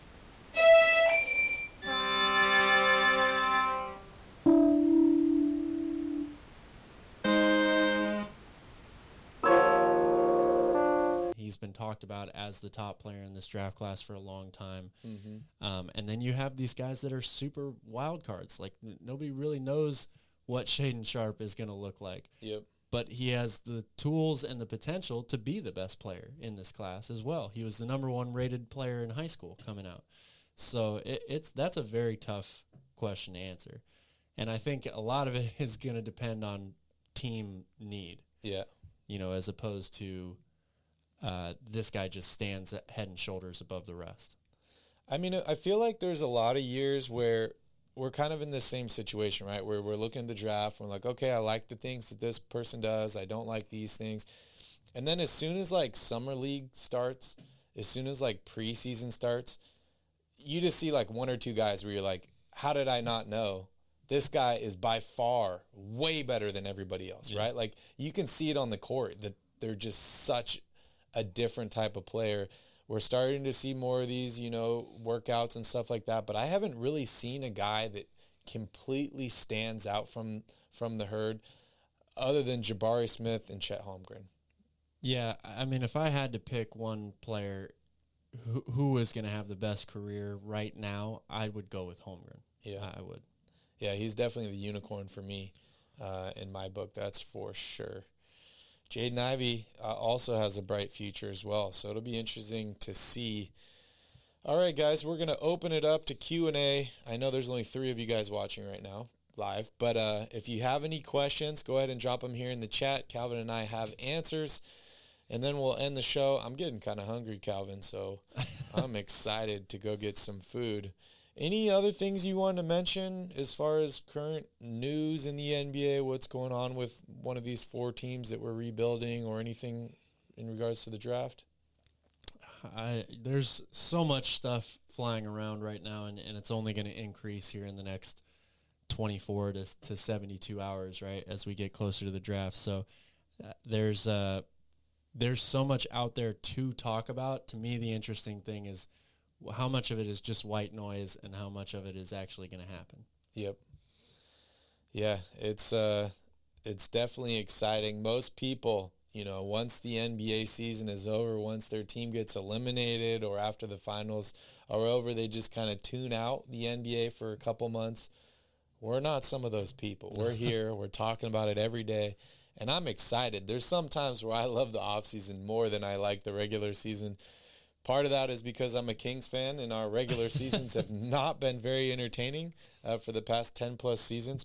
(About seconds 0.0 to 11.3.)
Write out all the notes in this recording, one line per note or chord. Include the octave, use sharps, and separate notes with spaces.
E5
D7
G3 C4 A6
D4 E4
G#3 D#4 C5
D#2 F3 C#5 E6
D4